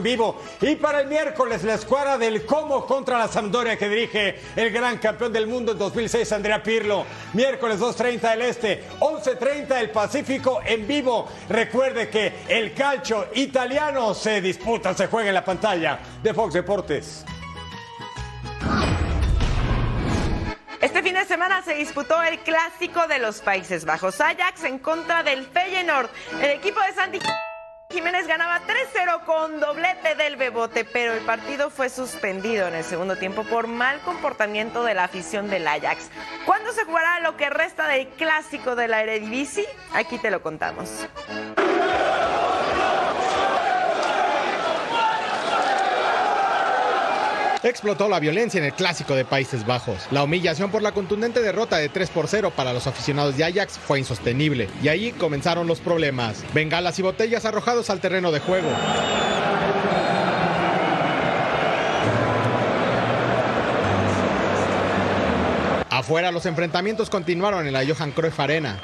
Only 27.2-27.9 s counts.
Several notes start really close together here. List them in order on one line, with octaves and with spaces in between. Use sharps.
A#5 A5 E5